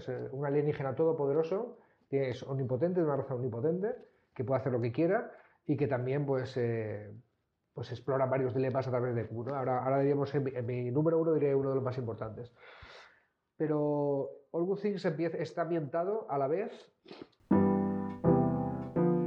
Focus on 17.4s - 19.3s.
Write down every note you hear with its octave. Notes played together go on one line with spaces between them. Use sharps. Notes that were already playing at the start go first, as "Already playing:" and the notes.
G2 E3 G3 B3
E2 C3 G3 B3 E4
D3 F3 B3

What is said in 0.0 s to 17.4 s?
Es un alienígena todopoderoso, es omnipotente, una raza omnipotente, que puede hacer lo que quiera y que también, pues, eh, pues explora varios dilemas a través de Q, ¿no? Ahora, ahora diríamos, en mi, en mi número uno diré uno de los más importantes. Pero All Good Things empieza- está ambientado a la vez